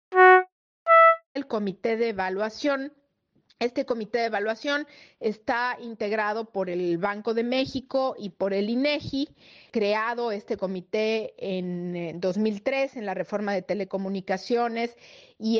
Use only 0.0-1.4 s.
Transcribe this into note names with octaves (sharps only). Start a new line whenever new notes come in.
F#4
E5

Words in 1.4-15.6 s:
el Comité de Evaluación este comité de evaluación está integrado por el Banco de México y por el INEGI, creado este comité en 2003 en la reforma de telecomunicaciones y